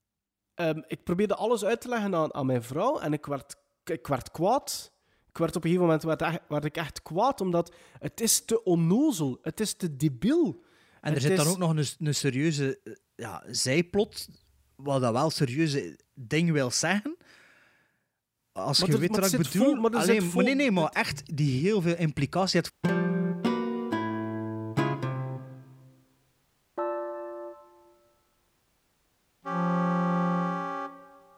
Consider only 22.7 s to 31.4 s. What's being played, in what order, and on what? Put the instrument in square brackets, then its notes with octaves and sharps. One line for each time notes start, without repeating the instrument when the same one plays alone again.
[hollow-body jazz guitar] F3 G3
A#3 F#4 B4
A2 E4
C#3 G#3 E4 F4
C3
[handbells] F4 D5 A5 E6
[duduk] F3 [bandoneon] C#4 G4